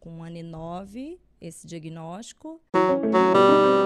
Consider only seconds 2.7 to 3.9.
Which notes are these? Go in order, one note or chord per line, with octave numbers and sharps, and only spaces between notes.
E3 F#3
C#4
A3
F#3 C#4
B2 G3
D#4
C4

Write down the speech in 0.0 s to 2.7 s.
com um ano e nove, esse diagnóstico,